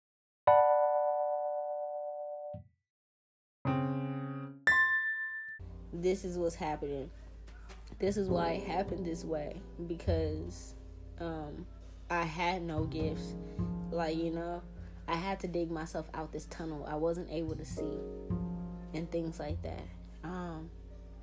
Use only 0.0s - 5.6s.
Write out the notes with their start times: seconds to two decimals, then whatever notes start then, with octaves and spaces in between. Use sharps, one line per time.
0.47 D5 F#5 A5 B5
3.65 C#3 C4
4.67 C6 A6 B6